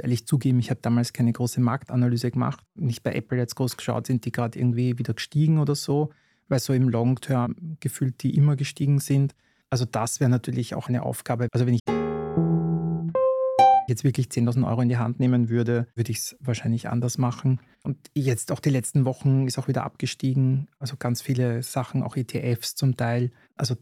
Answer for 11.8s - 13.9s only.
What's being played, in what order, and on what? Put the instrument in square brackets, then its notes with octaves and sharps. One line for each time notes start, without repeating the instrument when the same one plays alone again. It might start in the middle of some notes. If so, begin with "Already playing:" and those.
[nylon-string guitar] D#2 G#4
[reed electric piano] E3
C5
[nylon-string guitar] G5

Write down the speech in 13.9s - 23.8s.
jetzt wirklich 10.000 Euro in die Hand nehmen würde, würde ich es wahrscheinlich anders machen. Und jetzt auch die letzten Wochen ist auch wieder abgestiegen. Also ganz viele Sachen, auch ETFs zum Teil. Also